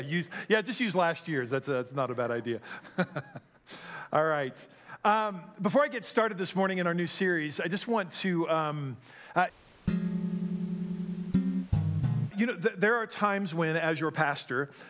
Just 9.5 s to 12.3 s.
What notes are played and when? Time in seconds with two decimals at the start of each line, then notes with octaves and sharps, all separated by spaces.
9.88 F3 F#3 G#3
11.34 F#3 G3 C4
11.72 G2 D3 D#3
12.03 A#2 D3 E3 G#3